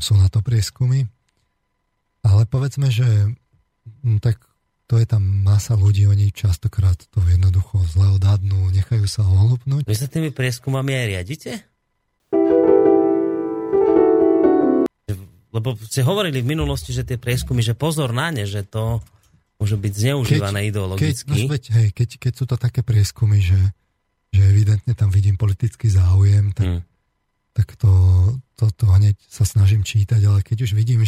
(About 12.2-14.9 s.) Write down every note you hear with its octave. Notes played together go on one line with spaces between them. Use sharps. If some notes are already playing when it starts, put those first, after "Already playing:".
E4 G4
G4 B4
A4
G4 B4
E4 G4
G4
A4
E4 G4
F#4 A4
E4 G4
D4 F#4
C4 E4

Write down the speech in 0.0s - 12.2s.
sú na to prieskumy. Ale povedzme, že no, tak to je tam masa ľudí, oni častokrát to jednoducho zle odhadnú, nechajú sa ohlupnúť. Vy sa tými prieskumami aj riadite?